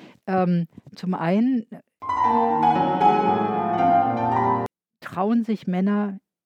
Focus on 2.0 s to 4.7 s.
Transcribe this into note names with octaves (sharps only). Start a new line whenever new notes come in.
C6
B5
A#5
A#3 G5 A5
D#3
F#5 G#5
F#3
G#3 F#5 G#5
A2
F3
F#5
C4 F5 G5
A#2
G5 A5
G3 A#5
A5 B5